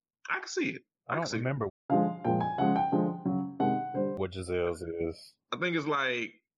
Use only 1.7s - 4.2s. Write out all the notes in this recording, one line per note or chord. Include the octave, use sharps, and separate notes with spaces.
D3 F3 G#3 F5
A#2 F3 G#3 G5
G#5
C#3 F3 G#3 F#5
G5
D3 F3 G#3
C#3 F#3
C3 D#3 G#3 F#5
D3 G3 C5